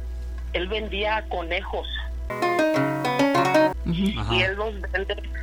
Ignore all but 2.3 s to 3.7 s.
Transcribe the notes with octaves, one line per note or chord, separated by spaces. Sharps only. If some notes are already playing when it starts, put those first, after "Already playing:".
Already playing: B2 G#3
F4
D#4
C#3 F#3
B3
C#4
C#3 F#3 F4
F#4
D#4